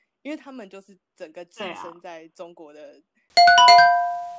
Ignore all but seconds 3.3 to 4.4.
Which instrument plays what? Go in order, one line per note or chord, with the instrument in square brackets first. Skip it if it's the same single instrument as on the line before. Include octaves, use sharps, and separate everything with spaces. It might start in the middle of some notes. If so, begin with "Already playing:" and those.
[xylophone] F5
F#6
B5
F5
G6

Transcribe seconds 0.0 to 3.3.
因为他们就是整个寄生在中国的。